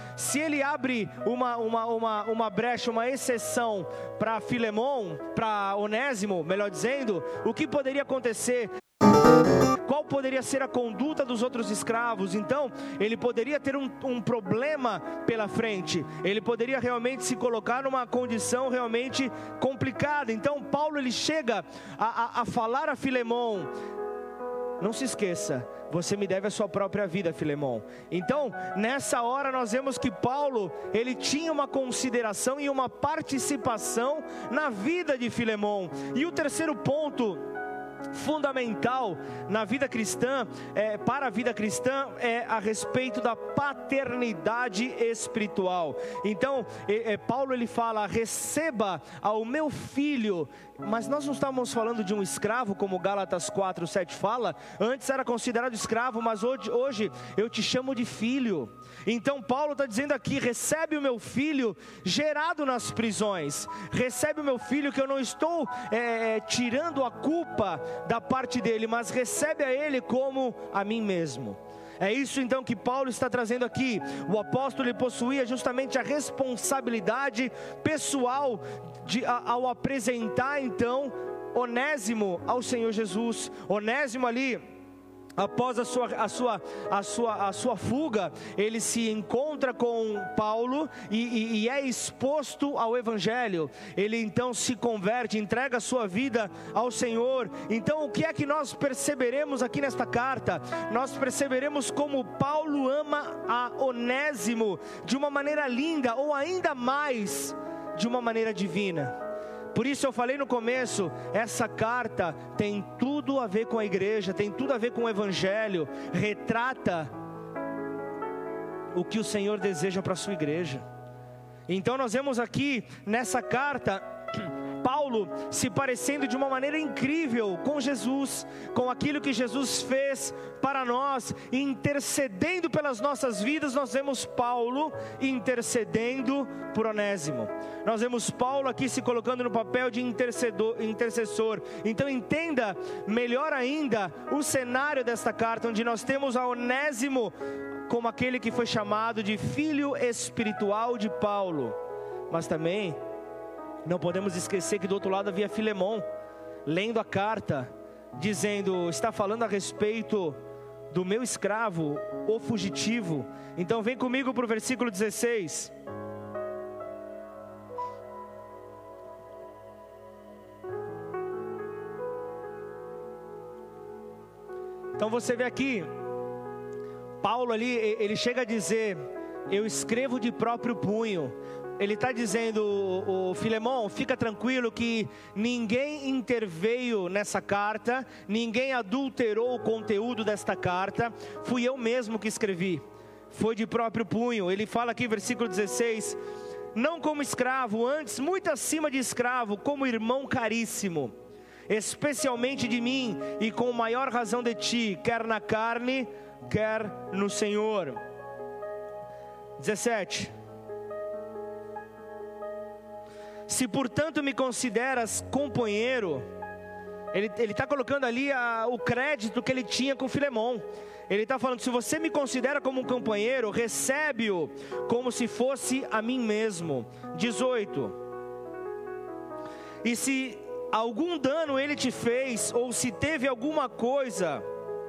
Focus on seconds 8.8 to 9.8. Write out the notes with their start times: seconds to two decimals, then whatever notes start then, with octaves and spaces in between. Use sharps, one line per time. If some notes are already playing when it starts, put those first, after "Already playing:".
9.01 G#2 C3 G3 G#3 D4
9.13 D3 D4 G4 A4
9.24 D#3 F3 B3 D#4 G4 A#4
9.44 F2 C3 F#3
9.61 C4 G4 D5